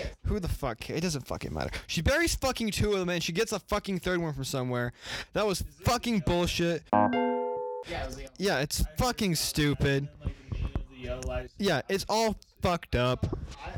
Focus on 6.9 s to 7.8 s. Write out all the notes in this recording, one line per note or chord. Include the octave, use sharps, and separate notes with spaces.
G#2 B3 G6
G#4 B4 F5 A5